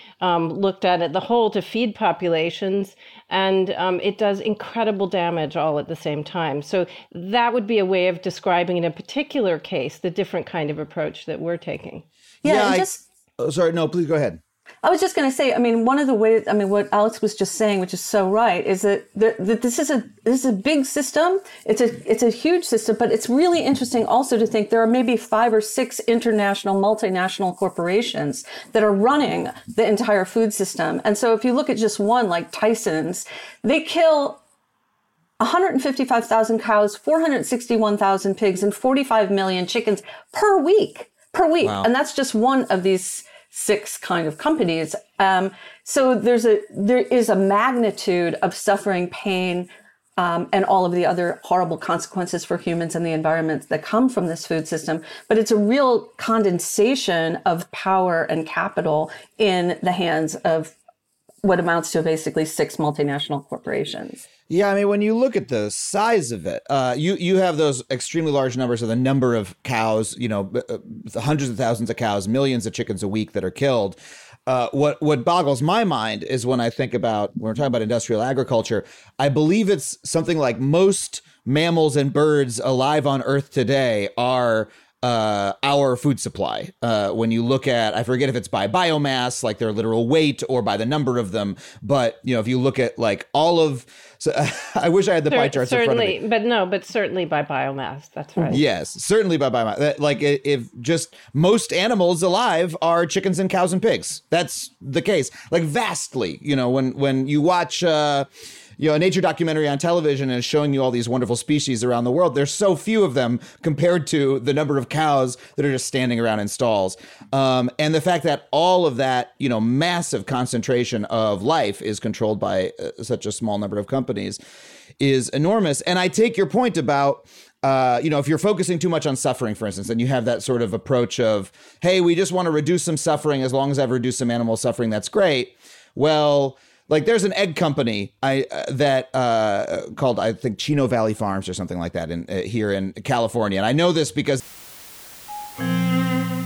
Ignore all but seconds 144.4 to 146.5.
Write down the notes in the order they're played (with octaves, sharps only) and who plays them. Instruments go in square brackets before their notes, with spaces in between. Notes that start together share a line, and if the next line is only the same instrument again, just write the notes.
[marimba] G#5
[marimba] A#2 F3 [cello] C4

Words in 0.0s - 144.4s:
um, looked at at the whole to feed populations, and um, it does incredible damage all at the same time. So that would be a way of describing in a particular case the different kind of approach that we're taking. Yeah, yeah I, just. Oh, sorry, no, please go ahead. I was just going to say, I mean, one of the ways, I mean, what Alex was just saying, which is so right, is that, that, that this is a this is a big system. It's a it's a huge system, but it's really interesting also to think there are maybe five or six international multinational corporations that are running the entire food system. And so, if you look at just one, like Tyson's, they kill 155,000 cows, 461,000 pigs, and 45 million chickens per week. Per week, wow. and that's just one of these six kind of companies. Um, so there's a there is a magnitude of suffering, pain, um, and all of the other horrible consequences for humans and the environment that come from this food system. But it's a real condensation of power and capital in the hands of what amounts to basically six multinational corporations. Yeah, I mean, when you look at the size of it, uh, you you have those extremely large numbers of the number of cows, you know, uh, hundreds of thousands of cows, millions of chickens a week that are killed. Uh, what what boggles my mind is when I think about when we're talking about industrial agriculture. I believe it's something like most mammals and birds alive on Earth today are uh, our food supply. Uh, when you look at, I forget if it's by biomass, like their literal weight, or by the number of them. But you know, if you look at like all of, so I wish I had the pie charts certainly, in front of me. but no, but certainly by biomass. That's right. Yes, certainly by biomass. Like if just most animals alive are chickens and cows and pigs. That's the case. Like vastly, you know, when when you watch. Uh, you know, a nature documentary on television and is showing you all these wonderful species around the world. There's so few of them compared to the number of cows that are just standing around in stalls. Um, and the fact that all of that, you know, massive concentration of life is controlled by uh, such a small number of companies is enormous. And I take your point about uh, you know, if you're focusing too much on suffering, for instance, and you have that sort of approach of, hey, we just want to reduce some suffering as long as I've reduced some animal suffering, that's great. Well, like there's an egg company I uh, that uh, called I think Chino Valley Farms or something like that in uh, here in California, and I know this because